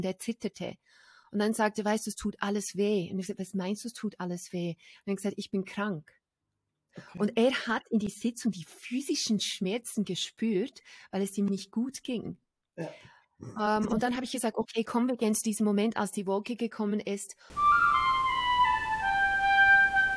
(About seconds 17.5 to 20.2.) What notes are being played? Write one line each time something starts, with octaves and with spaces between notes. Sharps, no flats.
D6
F6
E6
D6
C6
C6
B5
A5
A5
G5
G5
G5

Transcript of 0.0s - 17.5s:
er zitterte. Und dann sagte, weißt du, es tut alles weh. Und ich sagte, was meinst du, es tut alles weh? Und er hat gesagt, ich bin krank. Okay. Und er hat in die Sitzung die physischen Schmerzen gespürt, weil es ihm nicht gut ging. Ja. Um, ähm, und dann habe ich gesagt, okay, kommen wir gehen zu diesem Moment, als die Wolke gekommen ist.